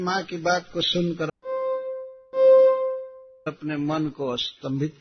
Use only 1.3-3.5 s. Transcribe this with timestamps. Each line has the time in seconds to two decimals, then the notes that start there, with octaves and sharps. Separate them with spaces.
1.44 C5
2.35 C5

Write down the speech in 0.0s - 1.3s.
माँ की बात को सुनकर